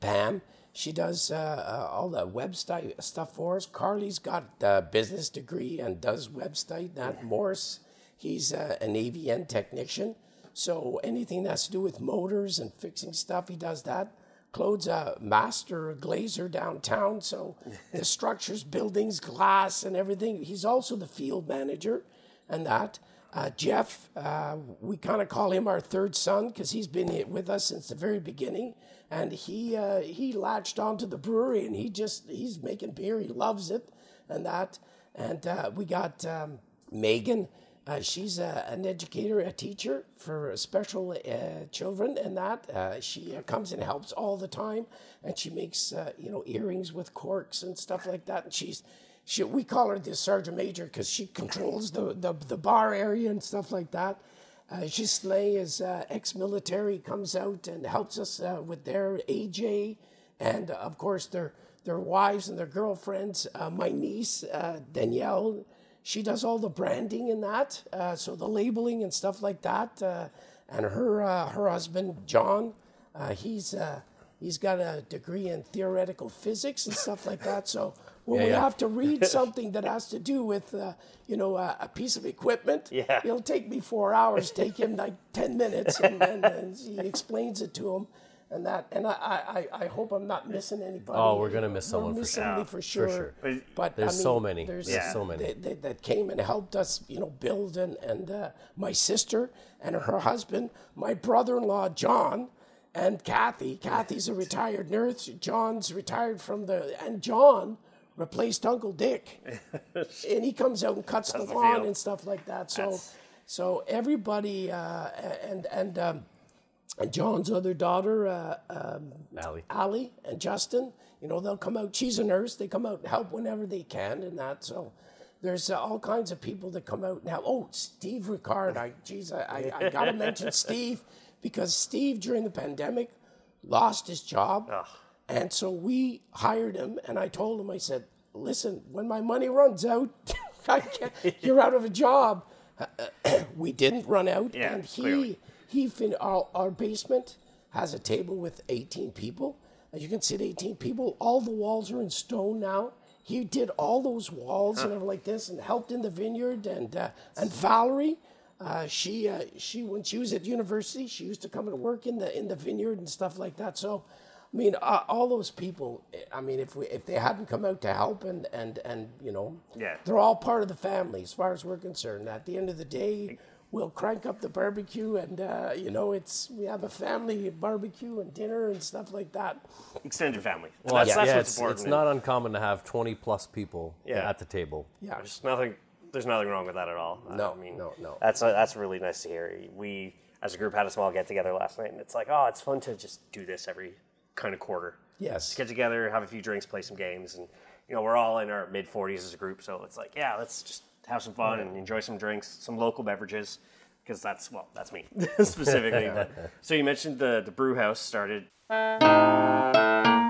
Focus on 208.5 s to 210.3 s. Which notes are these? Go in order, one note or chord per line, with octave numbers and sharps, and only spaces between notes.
A3
A2 C3 D#4
A2 E5
A#3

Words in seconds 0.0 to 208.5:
Pam. She does all the website stuff for us. Carly's got a business degree and does website. Nat Morris, he's uh, an AVN technician. So anything that has to do with motors and fixing stuff, he does that. Claude's a master glazer downtown, so the structures, buildings, glass, and everything. He's also the field manager and that. Uh, Jeff, uh, we kind of call him our third son because he's been here with us since the very beginning, and he uh, he latched onto the brewery and he just he's making beer. He loves it and that. And uh, we got um, Megan. Uh, she's a, an educator, a teacher for special uh, children, and that uh, she uh, comes and helps all the time, and she makes uh, you know earrings with corks and stuff like that. And she's she we call her the sergeant major because she controls the, the the bar area and stuff like that. Uh, Gisley is uh, ex-military, comes out and helps us uh, with their AJ, and uh, of course their their wives and their girlfriends. Uh, my niece uh, Danielle, she does all the branding and that, uh, so the labeling and stuff like that. Uh, and her uh, her husband John, uh, he's uh, he's got a degree in theoretical physics and stuff like that. So when Yeah, we yeah. have to read something that has to do with uh, you know a, a piece of equipment, Yeah. it'll take me four hours. Take him like ten minutes, and then and he explains it to him. And that, and I, I, I- I hope I'm not missing anybody. Oh, we're gonna miss We're someone for sure. somebody for sure. sure. But- But There's I mean, so many. There's There's so many. They, they, that came and helped us, you know, build and and uh, my sister and her husband, my brother-in-law John, and Kathy. Kathy's a retired nurse. John's retired from the and John replaced Uncle Dick, and he comes out and cuts the the lawn field. and stuff like that. So, That's- so everybody uh, and and. Um, and John's other daughter, uh, um, Allie. Allie and Justin, you know, they'll come out. She's a nurse. They come out and help whenever they can and that. So there's uh, all kinds of people that come out now. Oh, Steve Ricard. I, geez, I, I, I got to mention Steve because Steve, during the pandemic, lost his job. and so we hired him, and I told him, I said, listen, when my money runs out, you're out of a job. we didn't run out, Yeah, and he clearly. He fin- our, our basement has a table with 18 people. You can sit 18 people. All the walls are in stone now. He did all those walls and everything like this, and helped in the vineyard. And uh, and Valerie, uh, she uh, she when she was at university, she used to come and work in the in the vineyard and stuff like that. So, I mean, uh, all those people. I mean, if we if they hadn't come out to help and and and you know, Yeah. they're all part of the family as far as we're concerned. At the end of the day, we'll crank up the barbecue, and uh, you know, it's we have a family barbecue and dinner and stuff like that. Extended family. Well, that's, yeah, that's yeah, what's it's, important. it's not uncommon to have 20 plus people Yeah. at the table. Yeah, There's nothing. There's nothing wrong with that at all. No, I mean, no, no. That's uh, that's really nice to hear. We, as a group, had a small get together last night, and it's like, oh, it's fun to just do this every kind of quarter. yes, Just get together, have a few drinks, play some games, and you know we're all in our mid 40s as a group, so it's like, yeah, let's just have some fun and enjoy some drinks, some local beverages, because that's well, that's me specifically. but, so you mentioned the the brew house started.